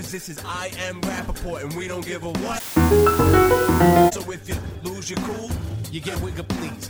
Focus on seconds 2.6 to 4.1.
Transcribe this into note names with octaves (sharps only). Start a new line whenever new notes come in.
E2
G#4
E6
F#1
F#4
B4
E2
F3
F4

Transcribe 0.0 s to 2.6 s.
Cause this is I am Rapaport and we don't give a what.